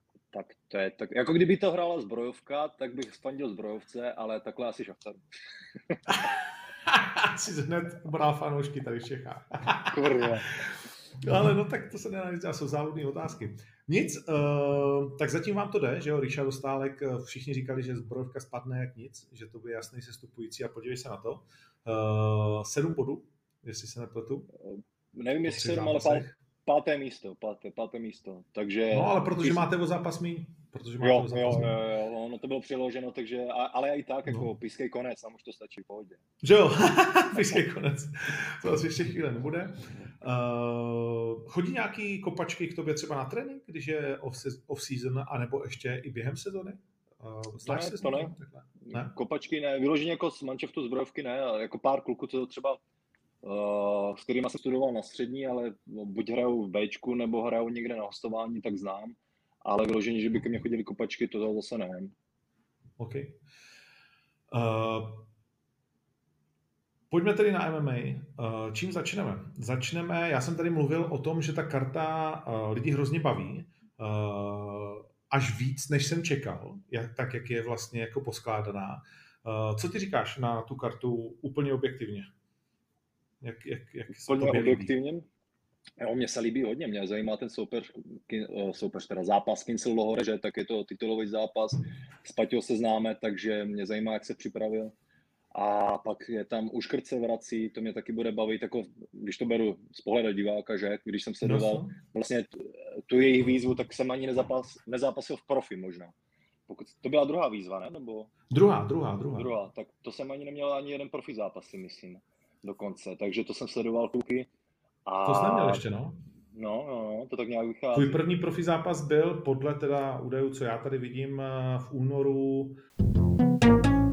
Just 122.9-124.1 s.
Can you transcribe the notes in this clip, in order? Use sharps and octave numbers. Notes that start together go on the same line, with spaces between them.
E1 A#1 G2
F2 A2 C3
C#3 F3 B3
A1 G#2 A#3
C#4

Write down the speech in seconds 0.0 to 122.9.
tak to je tak, jako kdyby to hrála zbrojovka, tak bych spandil zbrojovce, ale takhle asi šachtaru. si hned bral fanoušky tady v Čechách. Kurva. Ale no tak to se nedá nic, jsou závodné otázky. Nic, uh, tak zatím vám to jde, že jo, Richard Dostálek, eh, všichni říkali, že zbrojovka spadne jak nic, že to bude jasný sestupující a podívej se na to. Uh, sedm bodů, jestli se nepletu. Nevím, jestli jsem, ale pát, zápasech. páté místo, páté, páté místo. Takže... No ale protože máte o zápas míň, protože máte Jo, o jo, jo, jo, ono to bylo přiloženo, takže, a- ale i tak, jako No. pískej konec, tam už to stačí, v pohodě. Že jo, Pískej konec. To asi ještě chvíle nebude. Uh, chodí nějaký kopačky k tobě třeba na trénink, když je off- off-season, anebo ještě i během sezony? Uh, Ne, se to ne. Ne? Kopačky ne, vyloženě jako z manšaftu zbrojovky ne, jako pár kluků, co to třeba uh, s kterými jsem studoval na střední, ale no, buď hrajou v Bčku, nebo hrajou někde na hostování, tak znám. Ale vyloženě, že by ke mně chodili kopačky, to zase ne. OK. Uh, pojďme tedy na MMA. Uh, čím začneme? Začneme, já jsem tady mluvil o tom, že ta karta uh, lidi hrozně baví. Uh, až víc, než jsem čekal, jak, tak jak je vlastně jako poskládaná. Uh, co ty říkáš na tu kartu úplně objektivně? Jak, jak, jak se Úplně tobě líbí? Jo, mně se líbí hodně, mě zajímá ten soupeř, eh, soupeř teda zápas Kincel Lohore, že tak je to titulový zápas, s Paťou se známe, takže mě zajímá, jak se připravil. A pak je tam Uškrt se vrací, to mě taky bude bavit, jako když to beru z pohledu diváka, že když jsem sledoval No, vlastně tu jejich výzvu, tak jsem ani nezapas, nezápasil v profi možná. Pokud, to byla druhá výzva, ne? Nebo druhá, druhá, druhá. druhá, tak to jsem ani neměl ani jeden profi zápas, si myslím, dokonce. Takže to jsem sledoval kluky. A... To jsi neměl ještě, no. No, no, no, to tak nějak vychází. Tvůj první profi zápas byl podle teda údajů, co já tady vidím, eh, v únoru